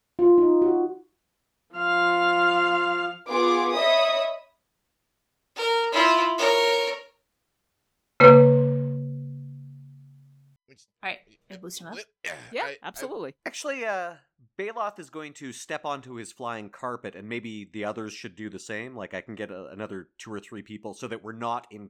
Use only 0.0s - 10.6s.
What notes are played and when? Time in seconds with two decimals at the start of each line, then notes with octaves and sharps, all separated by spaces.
0.19 F4
0.38 D#4
0.62 F#4
1.76 F3 F5
3.29 B3 F4 G#4 D6
3.74 C#5 D#5 E5 B5 D#6
5.57 A#4
5.92 E4 F4
6.38 A#4 C#5
8.20 C#3 A#3 B4